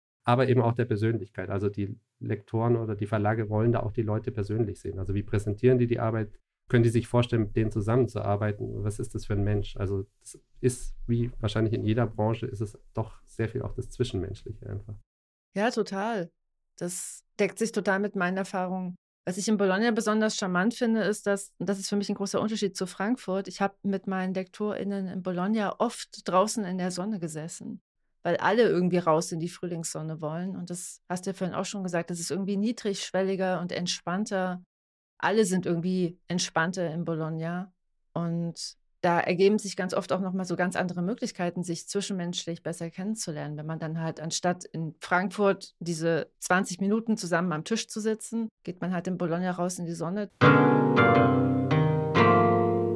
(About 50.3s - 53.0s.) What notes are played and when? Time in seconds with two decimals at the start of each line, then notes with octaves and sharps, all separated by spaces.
50.41 B2 D3 G#3 C#4 D4 A#4
50.96 G2 A#2 D5 F5
51.15 C3
51.71 D#3
52.15 G#2 F3 A3 A#3 B5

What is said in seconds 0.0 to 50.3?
aber eben auch der Persönlichkeit. Also die Lektoren oder die Verlage wollen da auch die Leute persönlich sehen. Also wie präsentieren die die Arbeit? Können die sich vorstellen, mit denen zusammenzuarbeiten? Was ist das für ein Mensch? Also das ist, wie wahrscheinlich in jeder Branche, ist es doch sehr viel auch das Zwischenmenschliche einfach. Ja, total. Das deckt sich total mit meinen Erfahrungen. Was ich in Bologna besonders charmant finde, ist, dass, und das ist für mich ein großer Unterschied zu Frankfurt, ich habe mit meinen LektorInnen in Bologna oft draußen in der Sonne gesessen, weil alle irgendwie raus in die Frühlingssonne wollen. Und das hast du ja vorhin auch schon gesagt, das ist irgendwie niedrigschwelliger und entspannter. Alle sind irgendwie entspannter in Bologna. Und da ergeben sich ganz oft auch nochmal so ganz andere Möglichkeiten, sich zwischenmenschlich besser kennenzulernen. Wenn man dann halt anstatt in Frankfurt diese 20 Minuten zusammen am Tisch zu sitzen, geht man halt in Bologna raus in die Sonne,